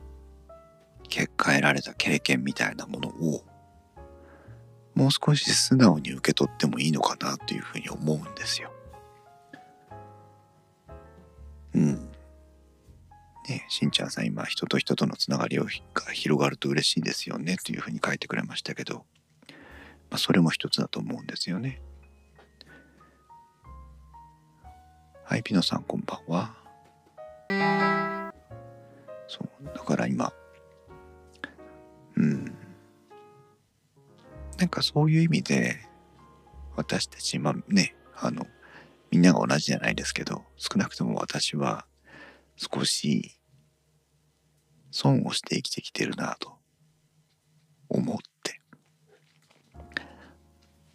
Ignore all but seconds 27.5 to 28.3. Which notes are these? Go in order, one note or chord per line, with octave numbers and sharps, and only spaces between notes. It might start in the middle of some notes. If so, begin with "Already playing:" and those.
Already playing: G3 G4
E3
E4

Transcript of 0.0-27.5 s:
結果得られた経験みたいなものをもう少し素直に受け取ってもいいのかなというふうに思うんですよ。うん。ねしんちゃんさん今人と人とのつながりが広がると嬉しいですよねというふうに書いてくれましたけど、まあ、それも一つだと思うんですよね。はい、ピノさんこんばんは。